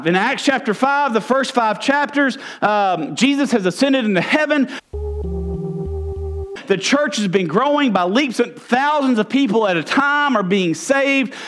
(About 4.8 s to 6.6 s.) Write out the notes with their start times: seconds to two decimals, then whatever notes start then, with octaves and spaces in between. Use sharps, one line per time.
4.93 D2 G#4
5.24 F3 G4
5.54 D#3
5.86 D#2
6.16 D#2